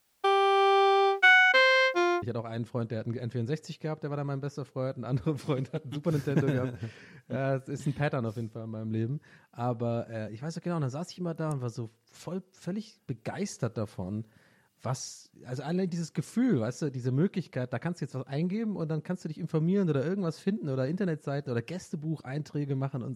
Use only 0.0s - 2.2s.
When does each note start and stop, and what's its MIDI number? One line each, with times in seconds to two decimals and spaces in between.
0.25 1.14 67
1.23 1.52 78
1.54 1.89 72
1.95 2.18 65